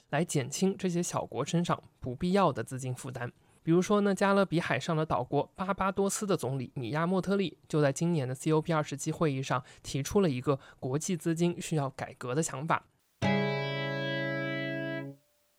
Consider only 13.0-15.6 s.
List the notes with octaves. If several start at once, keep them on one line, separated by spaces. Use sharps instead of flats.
C#3 G3 E4 G#4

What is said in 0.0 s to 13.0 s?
来减轻这些小国身上不必要的资金负担。比如说呢，加勒比海上的岛国巴巴多斯的总理米亚莫特利就在今年的 COP 二十七会议上提出了一个国际资金需要改革的想法。